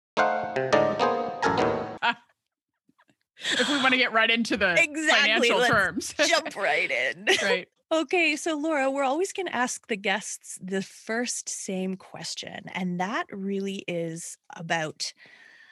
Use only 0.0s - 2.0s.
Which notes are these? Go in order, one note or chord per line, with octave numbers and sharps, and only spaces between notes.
A3 D#4 C5 F5 F#5
C3
A2 D3 G#3 D#4 D5 D#5
A#3 B3 G#4 C5
A1 F#2 A4 A#4 G#5 A#5
D#2 A2 D#3 B3